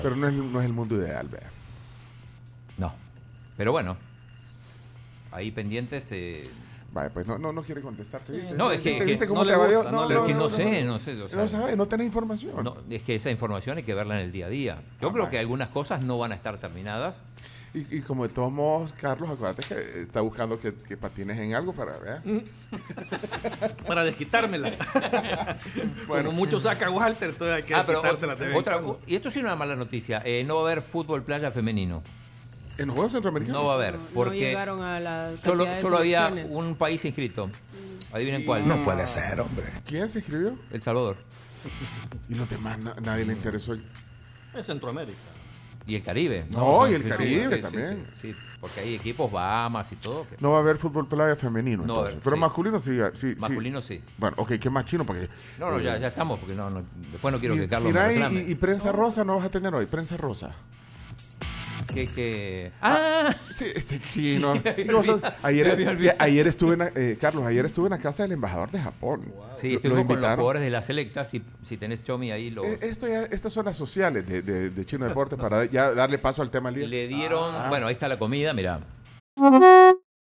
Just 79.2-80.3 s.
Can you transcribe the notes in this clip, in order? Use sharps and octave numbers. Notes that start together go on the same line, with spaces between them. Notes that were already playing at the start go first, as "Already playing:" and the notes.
C#4
C4
F#4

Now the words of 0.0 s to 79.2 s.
Pero no es, no es el mundo ideal, vea. no. Pero bueno, ahí pendientes. eh, Vale, pues no, no, no quiere contestarte. ¿viste? No, es que- ¿Viste, que viste cómo no le gusta, pero que no, sé, no sé. o sea, No sabes, no tenés información. no, es que esa información hay que verla en el día a día. Yo Ah, creo vale. que algunas cosas no van a estar terminadas. Y, y como de todos modos, Carlos, acuérdate que está buscando que, que patines en algo para ver. Para desquitármela. Como mucho saca Walter, entonces hay que Ah, pero otra, y esto sí es una mala noticia. eh, no va a haber fútbol playa femenino. En los Juegos Centroamericanos. No va a haber. No Porque llegaron a la solo, solo había un país inscrito. Adivinen cuál. No puede ser, hombre. ¿Quién se inscribió? El Salvador. Y los demás, na- nadie le interesó. Es Centroamérica. Y el Caribe. No, y el Caribe sí, también. Sí, sí, porque hay equipos Bahamas y todo. que- No va a haber fútbol playa femenino. No va a entonces. haber, Pero sí. masculino sí, sí. Masculino sí. Bueno, ok, ¿qué más chino? Porque, No, no, ya, eh, ya estamos, porque no, no, después no quiero y- que Carlos mira, me y- reclame. y, y prensa rosa no vas a tener hoy, prensa rosa. Que, que... ¡Ah! Sí, este chino. Digo, ayer, olvidado. ayer estuve en, eh, Carlos, ayer estuve en la casa del embajador de Japón. Sí, Lo- estoy lo con los jugadores de la selecta. Si, si tenés Chomi ahí, lo, Eh, Esto ya, estas son las sociales de, de, de Chino Deportes para ya darle paso al tema del día. le dieron. Ah. Bueno, ahí está la comida, mira.